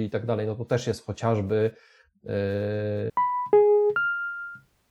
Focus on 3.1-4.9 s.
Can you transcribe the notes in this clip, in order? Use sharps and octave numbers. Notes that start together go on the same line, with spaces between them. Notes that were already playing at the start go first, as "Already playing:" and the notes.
B5
G#4
F6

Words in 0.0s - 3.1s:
i tak dalej, no to też jest chociażby e,